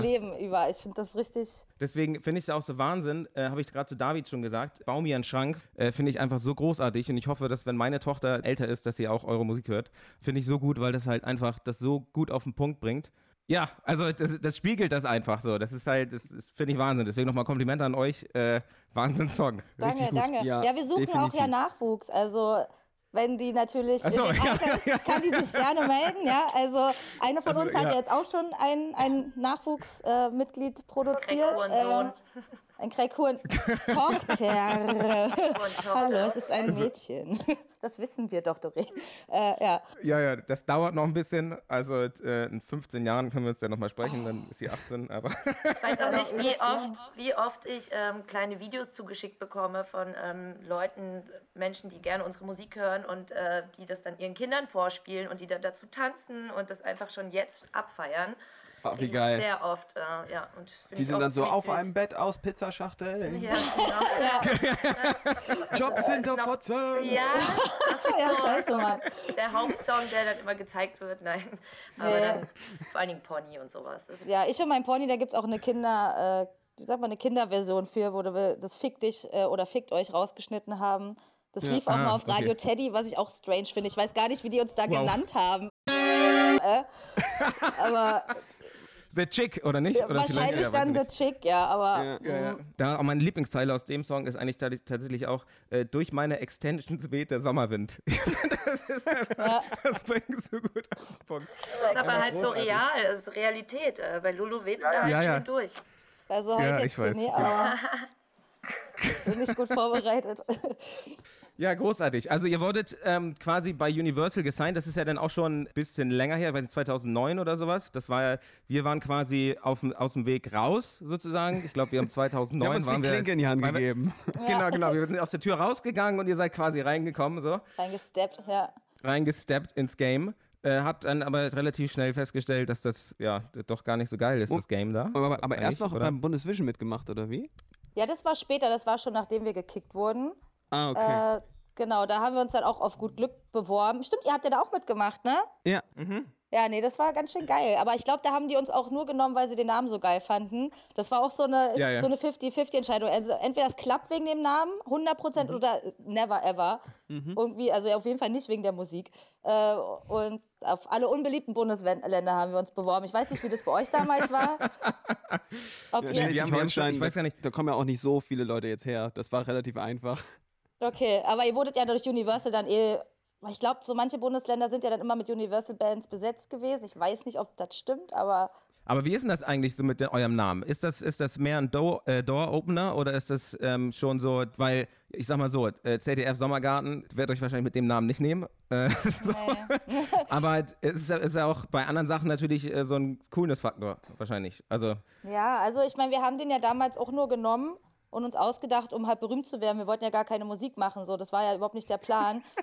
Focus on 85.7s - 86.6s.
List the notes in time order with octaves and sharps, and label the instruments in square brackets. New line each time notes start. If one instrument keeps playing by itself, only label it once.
[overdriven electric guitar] C#4 [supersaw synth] G4 D5 F5